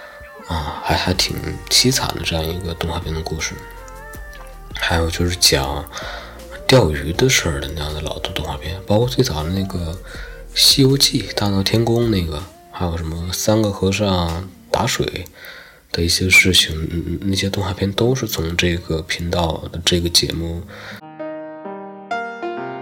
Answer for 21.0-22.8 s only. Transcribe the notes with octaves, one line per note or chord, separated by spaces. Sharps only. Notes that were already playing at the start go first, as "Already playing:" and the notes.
Already playing: D#3
D#4
G3
A#3 F5
F4
C3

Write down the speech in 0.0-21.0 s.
啊，还还挺凄惨的这样一个动画片的故事，还有就是讲钓鱼的事儿的那样的老的动画片，包括最早的那个《西游记》《大闹天宫》那个，还有什么三个和尚打水的一些事情，那些动画片都是从这个频道的这个节目